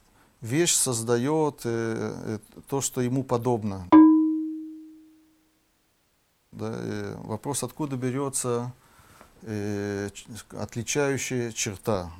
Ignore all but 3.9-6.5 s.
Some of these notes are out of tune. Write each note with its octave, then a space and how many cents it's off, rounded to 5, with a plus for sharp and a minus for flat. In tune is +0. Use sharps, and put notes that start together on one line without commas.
D#4 +15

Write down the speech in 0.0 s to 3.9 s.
вещь создает э, э, то, что ему подобно.